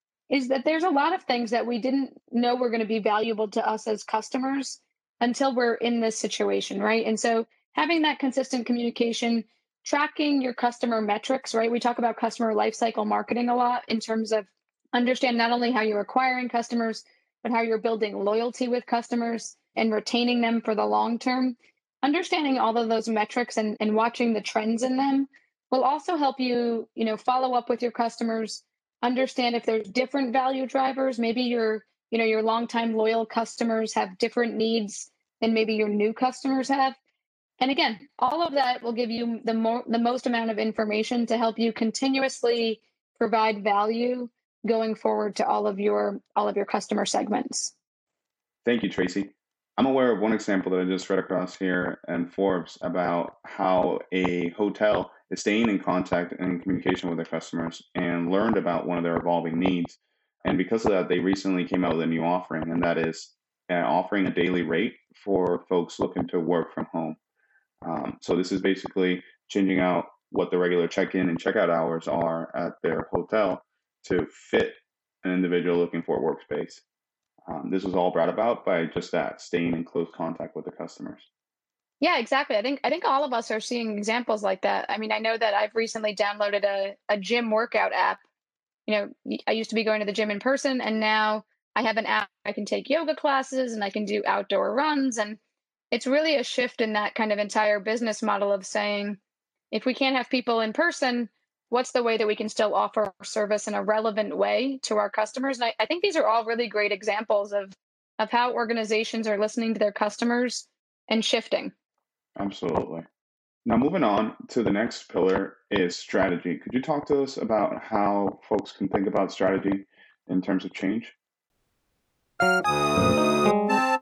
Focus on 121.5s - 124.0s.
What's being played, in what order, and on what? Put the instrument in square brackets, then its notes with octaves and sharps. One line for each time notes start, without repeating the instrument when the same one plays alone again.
[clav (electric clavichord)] F#3 F5 [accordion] F6
[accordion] D2 D#6 [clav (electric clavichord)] G#5
[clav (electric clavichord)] A#1 F#2
D#4
G3 G#3
[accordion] C4 A5